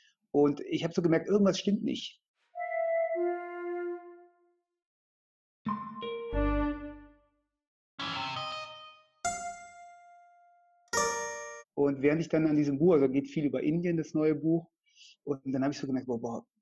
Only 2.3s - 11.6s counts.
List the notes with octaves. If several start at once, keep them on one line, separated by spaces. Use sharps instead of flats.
E5 F5
F4
A3 C6
A#4
G1 D4
E3 C#4
C3
D#5
D#5
F5
A#4 D5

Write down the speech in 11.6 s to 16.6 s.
Und während ich dann an diesem Buch, also geht viel über Indien, das neue Buch, und dann habe ich so gemerkt, boah, boah,